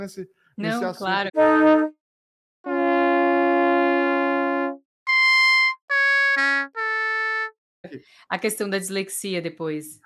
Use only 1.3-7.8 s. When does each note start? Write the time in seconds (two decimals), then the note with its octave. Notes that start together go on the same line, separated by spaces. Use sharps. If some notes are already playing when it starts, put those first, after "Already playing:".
1.35 D#4 A4
2.67 C#4 F4
5.08 C6
5.91 C#5
6.37 C#4
6.77 A4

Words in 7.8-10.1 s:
aqui. A questão da dislexia depois.